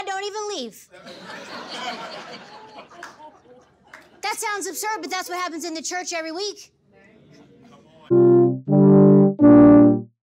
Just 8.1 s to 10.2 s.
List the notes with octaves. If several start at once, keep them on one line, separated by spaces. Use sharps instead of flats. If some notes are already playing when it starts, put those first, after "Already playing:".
Already playing: C3 G3 F4
D3 G3
A#2 G3 D4